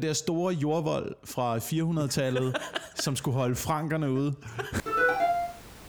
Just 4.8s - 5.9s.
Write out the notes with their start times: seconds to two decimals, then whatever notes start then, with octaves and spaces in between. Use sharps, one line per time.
4.86 A4
4.97 B4
5.09 G5
5.20 F5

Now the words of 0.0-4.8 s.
der store jordvold fra 400-tallet, som skulle holde frankerne ude.